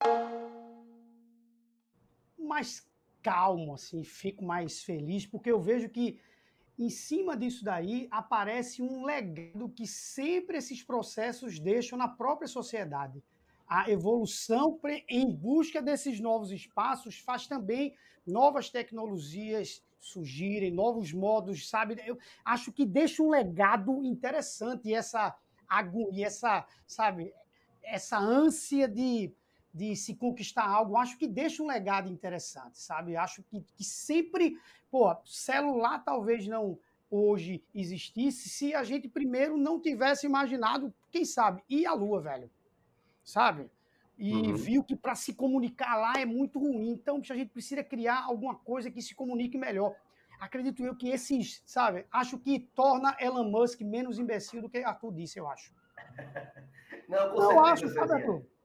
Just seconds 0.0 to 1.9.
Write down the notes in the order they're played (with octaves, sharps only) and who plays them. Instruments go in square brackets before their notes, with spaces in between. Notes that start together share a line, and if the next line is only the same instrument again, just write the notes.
[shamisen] A#3 G#5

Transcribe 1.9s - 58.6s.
mais calmo, assim, fico mais feliz, porque eu vejo que em cima disso daí aparece um legado que sempre esses processos deixam na própria sociedade. A evolução em busca desses novos espaços faz também novas tecnologias surgirem, novos modos, sabe? Eu acho que deixa um legado interessante essa agonia, essa, sabe, essa ânsia de, de se conquistar algo, acho que deixa um legado interessante, sabe? Acho que, que sempre, pô, celular talvez não hoje existisse se a gente primeiro não tivesse imaginado, quem sabe, ir à Lua, velho. Sabe? E uhum. viu que para se comunicar lá é muito ruim. Então, a gente precisa criar alguma coisa que se comunique melhor. Acredito eu que esses, sabe? Acho que torna Elon Musk menos imbecil do que Arthur disse, eu acho. Não, com eu acho, sabe, Arthur?